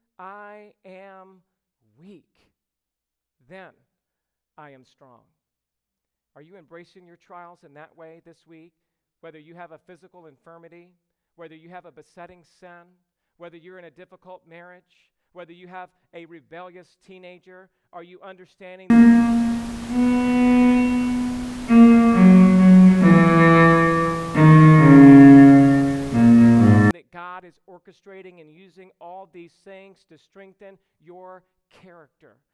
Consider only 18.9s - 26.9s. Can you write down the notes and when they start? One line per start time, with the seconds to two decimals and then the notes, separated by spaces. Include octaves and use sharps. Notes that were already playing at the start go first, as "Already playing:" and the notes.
Already playing: A#3
19.91 B3
21.68 A#3
22.12 F#3
22.57 F#3
23.02 E3
24.35 D#3
24.79 C#3
26.12 A#2
26.57 G#2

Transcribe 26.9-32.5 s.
that God is orchestrating and using all these things to strengthen your character,